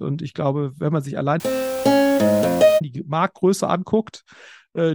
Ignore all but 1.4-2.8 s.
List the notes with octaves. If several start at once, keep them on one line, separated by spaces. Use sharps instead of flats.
C4
C#4
G#2
F2
D#5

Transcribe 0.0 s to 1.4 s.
und ich glaube, wenn man sich allein